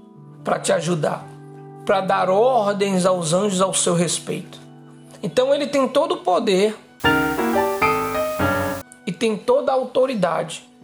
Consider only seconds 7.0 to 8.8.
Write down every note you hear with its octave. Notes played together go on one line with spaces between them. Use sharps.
C#2 D#3 A#4 A6 F7
A#3 E4 F#4
G4 D5 A5
G#1 A4 D#6 C7 D7
D#5
F#1 G2 C#3 C#4